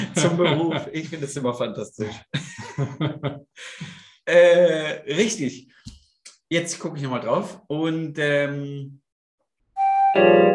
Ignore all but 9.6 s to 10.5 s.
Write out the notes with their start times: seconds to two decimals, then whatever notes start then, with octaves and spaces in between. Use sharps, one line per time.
9.77 G5
10.16 D#2 A#2 F3 G3 G#4 B4 C#5 F5